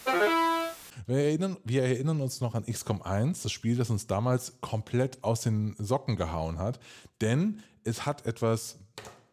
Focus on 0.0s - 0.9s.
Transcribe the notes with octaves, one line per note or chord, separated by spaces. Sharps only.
C4
F3
G#3
E4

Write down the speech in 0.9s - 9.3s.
Wir erinnern, wir erinnern uns noch an XCOM 1, das Spiel, das uns damals komplett aus den Socken gehauen hat, denn es hat etwas